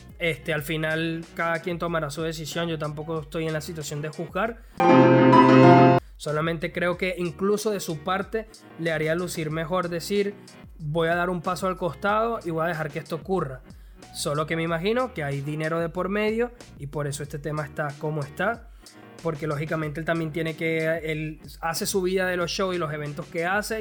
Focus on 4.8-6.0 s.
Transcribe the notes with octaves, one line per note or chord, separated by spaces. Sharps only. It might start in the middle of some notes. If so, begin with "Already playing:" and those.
Already playing: F3 G5
C3
C3
C3
C3 B5
C3
F3 F5
C3